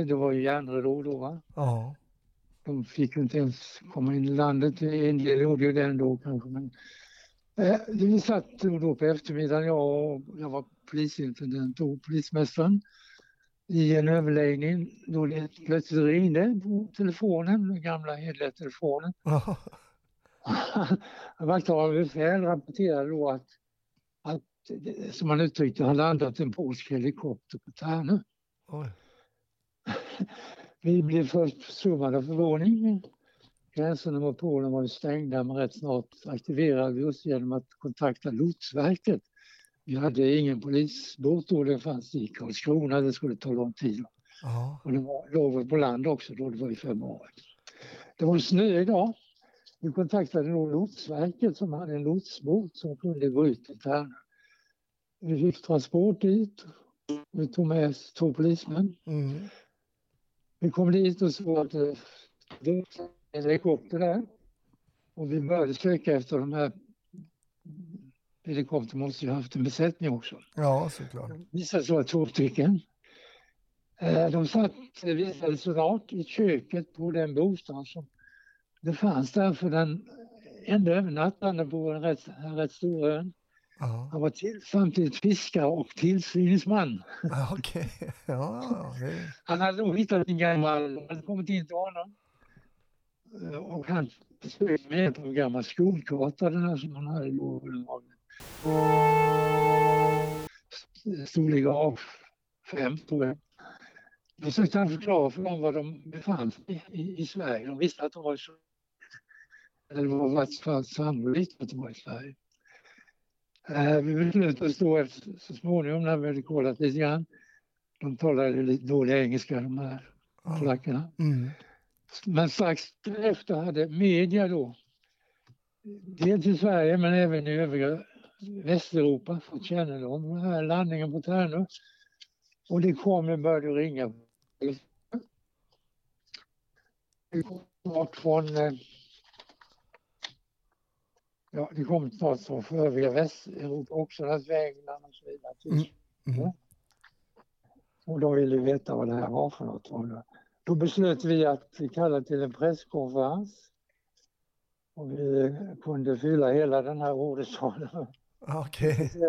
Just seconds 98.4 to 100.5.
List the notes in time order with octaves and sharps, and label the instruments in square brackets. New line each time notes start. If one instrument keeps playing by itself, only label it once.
[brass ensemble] D#3 A4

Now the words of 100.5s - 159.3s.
storlek A5 tror jag. Då försökte han förklara för dem var de befann sig i, i Sverige. De visste att de var i Sverige. Eller det var i vart fall sannolikt att de var i Sverige. Eh, vi beslutade oss då efter, så småningom när vi hade kollat lite grann. De talade lite dålig engelska de här polackerna. Mm. Men strax efter hade media då, dels i Sverige men även i övriga Västeuropa fått kännedom om den här landningen på Tärnö. Och det kom, det började ringa. Det kom snart från eh, Ja, det kom snart från övriga Västeuropa också, England och så vidare. Mm. Mm. Och de ville veta vad det här var för något. Då beslöt vi att vi kallade till en presskonferens. Och vi kunde fylla hela den här ordersalen med Okej.